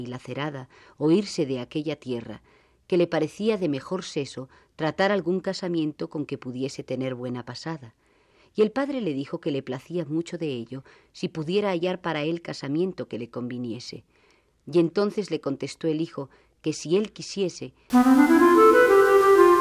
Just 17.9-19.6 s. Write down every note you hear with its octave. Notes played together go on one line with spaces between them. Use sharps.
B3
C4
D4
E4
F4
A4
B4
G4
G4
G4
F4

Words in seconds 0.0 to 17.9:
y lacerada o irse de aquella tierra, que le parecía de mejor seso tratar algún casamiento con que pudiese tener buena pasada. Y el padre le dijo que le placía mucho de ello si pudiera hallar para él casamiento que le conviniese. Y entonces le contestó el hijo que si él quisiese,